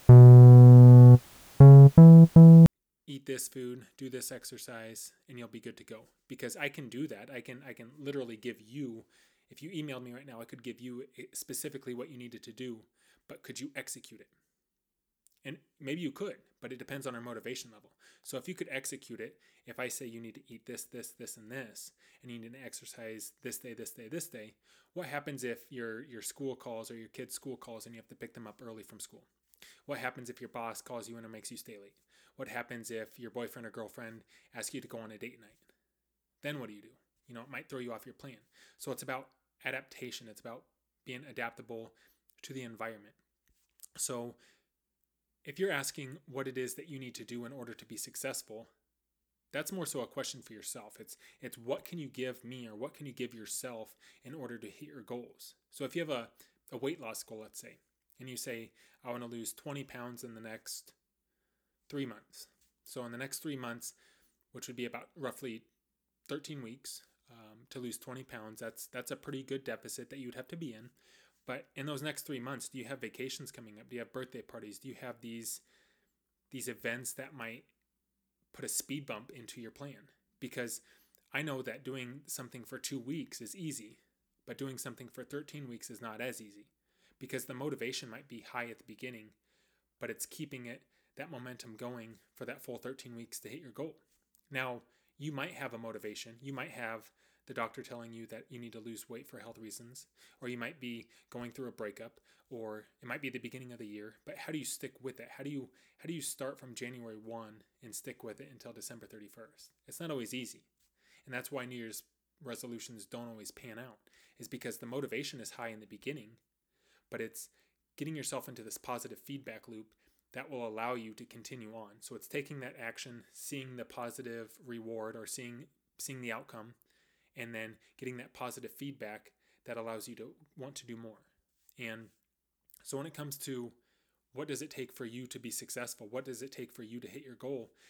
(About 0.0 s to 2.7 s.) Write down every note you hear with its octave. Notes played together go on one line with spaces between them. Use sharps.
B2
C#3
E3
E3